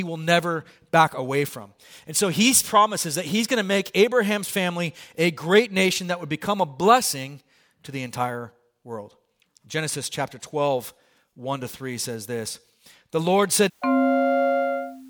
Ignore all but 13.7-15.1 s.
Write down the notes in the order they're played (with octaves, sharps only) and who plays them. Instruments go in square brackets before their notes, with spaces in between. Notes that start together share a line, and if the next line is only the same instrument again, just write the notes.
[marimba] C4 [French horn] C#5 [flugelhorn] F5